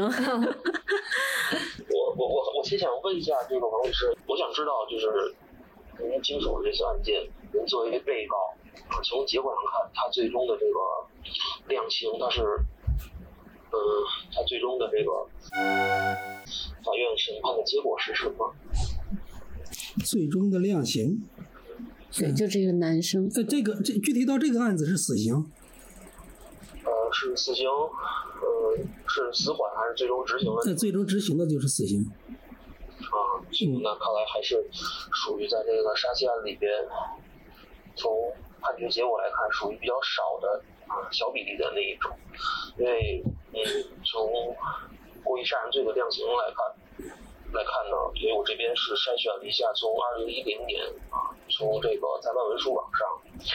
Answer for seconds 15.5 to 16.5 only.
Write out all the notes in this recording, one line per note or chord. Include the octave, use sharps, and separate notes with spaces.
G2 F#5